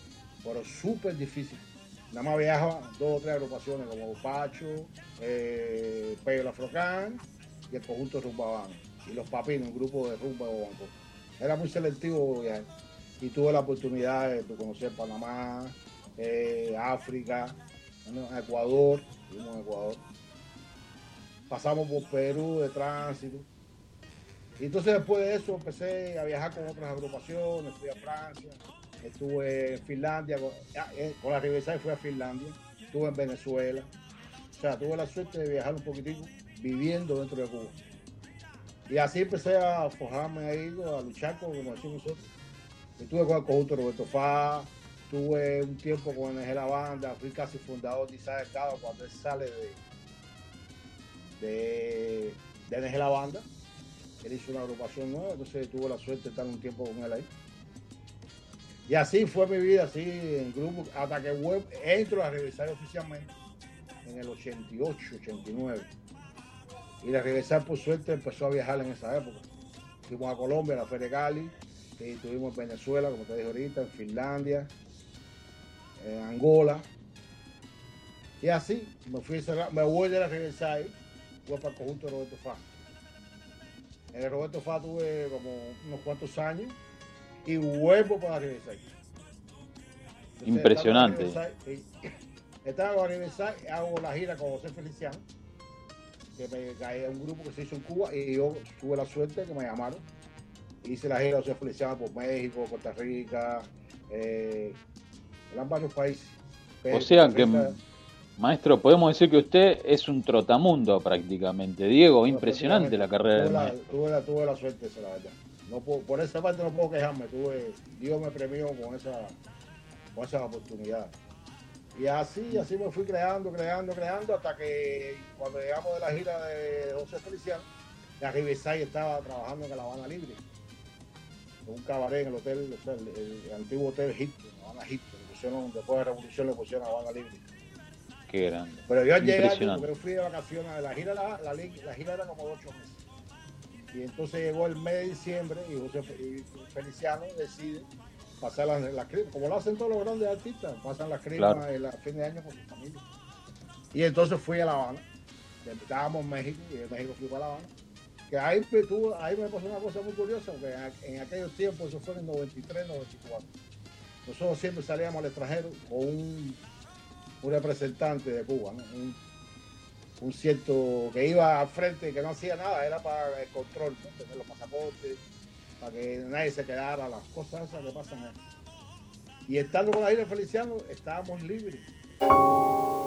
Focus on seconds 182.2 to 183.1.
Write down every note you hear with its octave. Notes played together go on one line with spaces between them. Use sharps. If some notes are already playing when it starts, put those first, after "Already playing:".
Already playing: G#3 C#4 G4
C#6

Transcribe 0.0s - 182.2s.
pero súper difícil. Nada más viajaban dos o tres agrupaciones como Pacho, eh, Pello Afrocán y el conjunto Rumbabán. Y los Papinos, un grupo de rumba de Banco. Era muy selectivo viajar. Y tuve la oportunidad de conocer Panamá, eh, África, Ecuador, estuvimos en Ecuador pasamos por Perú de tránsito. Y entonces después de eso empecé a viajar con otras agrupaciones, fui a Francia, estuve en Finlandia, con, eh, con la Riverside fui a Finlandia, estuve en Venezuela. O sea, tuve la suerte de viajar un poquitico viviendo dentro de Cuba. Y así empecé a forjarme ahí, a luchar, con, como decimos nosotros. Estuve con el conjunto Roberto Fá, tuve un tiempo con NG La Banda, fui casi fundador de Isaac cuando él sale de, de, de NG La Banda. Él hizo una agrupación nueva, entonces tuve la suerte de estar un tiempo con él ahí. Y así fue mi vida, así en grupo, hasta que web, entro a revisar oficialmente en el 88, 89. Y la regresar por suerte empezó a viajar en esa época. Fuimos a Colombia, a la Feria Cali, y estuvimos en Venezuela, como te dije ahorita, en Finlandia, en Angola. Y así, me fui a cerrar, me voy de la regresar fue para el conjunto de Roberto Fá. En el Roberto Fá tuve como unos cuantos años y vuelvo para regresar. Impresionante. Estaba con Riverside, hago la gira con José Feliciano, que me caía un grupo que se hizo en Cuba y yo tuve la suerte que me llamaron. Hice la gira de José Feliciano por México, Costa Rica, eh, eran varios países. O sea que, maestro, podemos decir que usted es un trotamundo prácticamente. Diego, impresionante la carrera tuve la, tuve, la, tuve la suerte, esa, la verdad. No puedo- por esa parte no puedo quejarme. Tuve, Dios me premió con esa, con esa oportunidad. Y así, así me fui creando, creando, creando, hasta que cuando llegamos de la gira de José Feliciano, la Riverside estaba trabajando en la Habana Libre. En un cabaret en el hotel, o sea, el, el antiguo hotel Egipto, la Habana pusieron, después de la revolución le pusieron la Habana Libre. Qué grande. Pero yo al llegar, yo fui de vacaciones, la gira, la, la, la gira era como de ocho meses. Y entonces llegó el mes de diciembre y José Feliciano decide pasar las crimas, como lo hacen todos los grandes artistas, pasan las crimas Claro. el fin de año con su familia. Y entonces fui a La Habana, estábamos en México y de México fui para La Habana. Que ahí me, tuvo- ahí me pasó una cosa muy curiosa, porque en, en aquellos tiempos, eso fue en el 93, 94. Nosotros siempre salíamos al extranjero con un, un representante de Cuba, ¿no? un, un cierto que iba al frente, que no hacía nada, era para el control, ¿no? tener los pasaportes, para que nadie se quedara, las cosas esas que pasan ahí. Y estando con la isla Feliciano, estábamos libres.